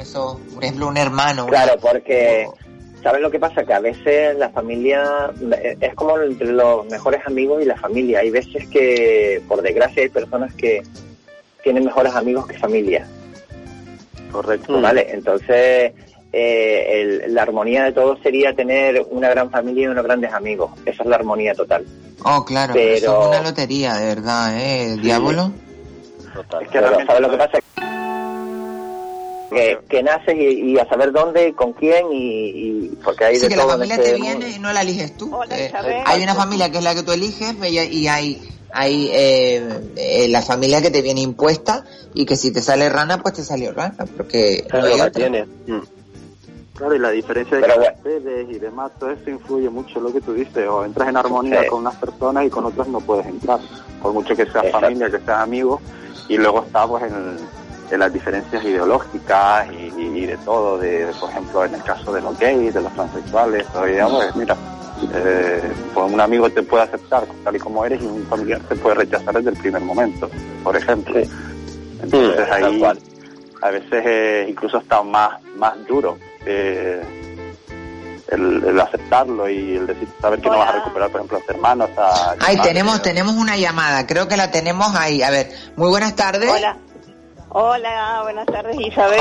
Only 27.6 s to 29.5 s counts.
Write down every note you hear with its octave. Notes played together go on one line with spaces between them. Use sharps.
A3 F#4 A5